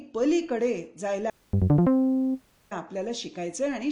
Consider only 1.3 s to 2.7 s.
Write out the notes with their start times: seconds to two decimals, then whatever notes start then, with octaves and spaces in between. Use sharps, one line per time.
1.53 G2
1.62 F#2
1.70 D3
1.78 F3
1.87 C4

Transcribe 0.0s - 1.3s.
पलीकडे जायला